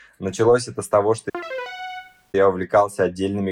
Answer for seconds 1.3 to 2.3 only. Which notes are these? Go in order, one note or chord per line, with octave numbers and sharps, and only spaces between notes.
F4
E5
C5
B4
F#5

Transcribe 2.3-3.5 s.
я увлекался отдельными